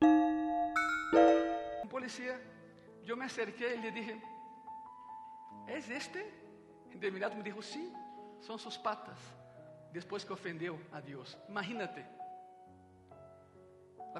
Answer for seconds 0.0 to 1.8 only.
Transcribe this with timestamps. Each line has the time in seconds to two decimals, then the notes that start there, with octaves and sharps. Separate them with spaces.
0.02 D#4 F5
0.76 E6 F#6 C#7
0.89 F6
1.13 E4 A4 B4 D5 F5
1.28 D5 F5